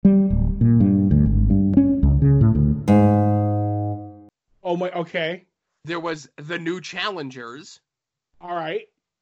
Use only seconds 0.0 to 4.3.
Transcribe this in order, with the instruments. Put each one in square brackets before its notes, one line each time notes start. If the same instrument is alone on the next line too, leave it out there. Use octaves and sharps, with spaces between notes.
[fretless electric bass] G3
D1
A#2
G2
D2
G#1
G2
C#4
C#2
C#3
A2
D2
[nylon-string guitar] G#2